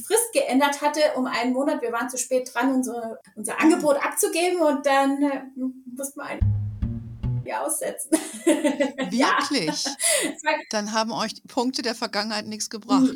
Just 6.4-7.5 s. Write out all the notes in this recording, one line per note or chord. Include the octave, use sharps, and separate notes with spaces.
G#2
A#2
B2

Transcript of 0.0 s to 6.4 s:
Frist geändert hatte um einen Monat. Wir waren zu spät dran, unser, unser Angebot abzugeben und dann äh, mussten wir ein